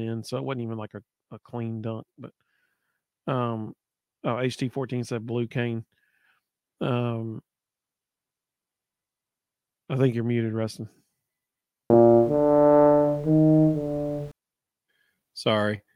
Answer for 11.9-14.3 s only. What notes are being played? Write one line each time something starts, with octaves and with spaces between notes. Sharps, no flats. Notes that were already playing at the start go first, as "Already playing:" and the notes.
Already playing: A#2
D3
D#3
D3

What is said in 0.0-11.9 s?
in, so it wasn't even like a, a clean dunk. But um, oh, HT fourteen said Blue Cain. Um, I think you're muted, Rustin.